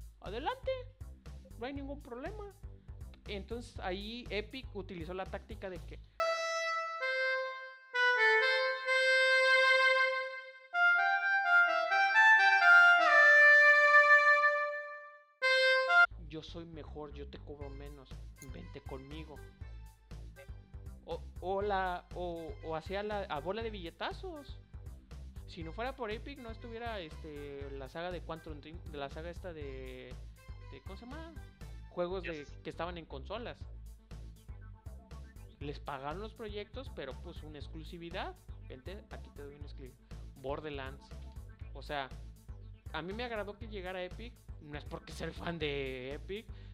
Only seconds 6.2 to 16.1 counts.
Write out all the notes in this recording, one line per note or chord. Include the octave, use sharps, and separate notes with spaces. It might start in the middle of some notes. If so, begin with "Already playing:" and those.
Already playing: E5
C5
B4
A4
C5
C5
F5
G5
G5
F5
E5
G5
A5
G5
G5
F5
E5
D5
C5
F5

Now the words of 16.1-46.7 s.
yo soy mejor, yo te cobro menos, vente conmigo. O, la, o, hacía la a bola de billetazos. Si no fuera por Epic, no estuviera este la saga de Quantum Dream, de la saga esta de, de ¿cómo se llama? Juegos de, que estaban en consolas les pagaron los proyectos, pero pues una exclusividad. Vente, aquí te doy un exclusivo. Borderlands. O sea, a mí me agradó que llegara Epic. No es porque ser fan de Epic,